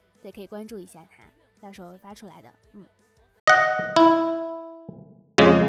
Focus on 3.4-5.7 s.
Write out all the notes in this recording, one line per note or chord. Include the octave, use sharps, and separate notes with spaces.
D#5 F#5
E4
F2 C#3 G#3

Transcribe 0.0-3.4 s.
对，可以关注一下他，到时候会发出来的，嗯，